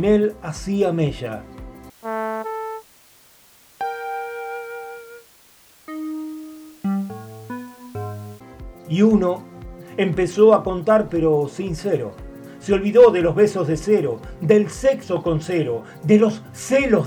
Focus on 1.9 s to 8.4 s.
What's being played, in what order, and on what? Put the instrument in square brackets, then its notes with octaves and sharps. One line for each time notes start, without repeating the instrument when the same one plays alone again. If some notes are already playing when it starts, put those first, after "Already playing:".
[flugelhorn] A3
A4
[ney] A#4 [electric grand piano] G5
[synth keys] D#4
G3
A2
B3
G#2